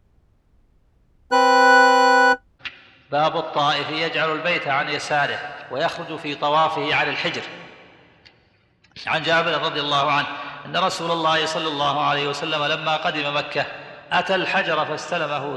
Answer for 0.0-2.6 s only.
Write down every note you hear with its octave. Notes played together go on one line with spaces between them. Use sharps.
C4 B4 F#6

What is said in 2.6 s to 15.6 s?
باب الطائف يجعل البيت عن يساره ويخرج في طوافه على الحجر. عن جابر رضي الله عنه أن رسول الله صلى الله عليه وسلم لما قدم مكة أتى الحجر فاستلمه